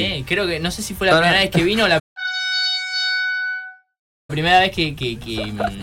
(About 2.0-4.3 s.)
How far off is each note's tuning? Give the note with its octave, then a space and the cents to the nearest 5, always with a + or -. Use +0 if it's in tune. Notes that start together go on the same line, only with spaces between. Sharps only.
F#5 +15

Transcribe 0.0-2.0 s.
Sí, creo que, no sé si fue la Ahora- primera vez que vino o la